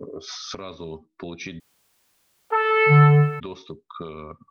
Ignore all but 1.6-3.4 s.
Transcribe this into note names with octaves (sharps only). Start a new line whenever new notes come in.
A4
D3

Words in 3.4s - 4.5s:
доступ к